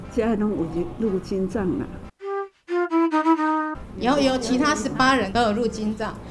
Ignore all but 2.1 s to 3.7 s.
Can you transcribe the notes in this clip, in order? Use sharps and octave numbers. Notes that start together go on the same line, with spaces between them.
G4
F4
E4
D#4
E4
D#4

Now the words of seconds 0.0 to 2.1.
家中我就入金藏了。